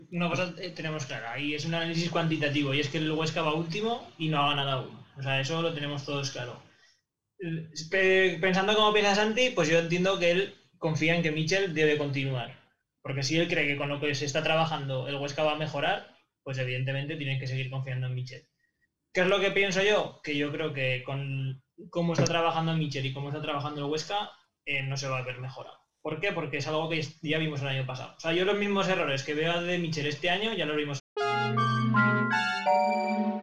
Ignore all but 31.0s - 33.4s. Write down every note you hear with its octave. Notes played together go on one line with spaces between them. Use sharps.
B2 A3 G#4 F5
C#6 D6 G6
G#3 C6 F6 B6
G3 F#5 A5 F6 G#6
G#3 A3 F#4 D5 F#5 A#5 D7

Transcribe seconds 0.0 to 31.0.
una cosa tenemos clara, y es un análisis cuantitativo, y es que el Huesca va último y no ha ganado aún. O sea, eso lo tenemos todos claro. Pensando como piensa Santi, pues yo entiendo que él confía en que Michel debe continuar. Porque si él cree que con lo que se está trabajando el Huesca va a mejorar, pues evidentemente tienen que seguir confiando en Michel. ¿Qué es lo que pienso yo? Que yo creo que con cómo está trabajando Michel y cómo está trabajando el Huesca, eh, no se va a ver mejora. ¿Por qué? Porque es algo que ya vimos el año pasado. O sea, yo los mismos errores que veo de Michel este año ya los vimos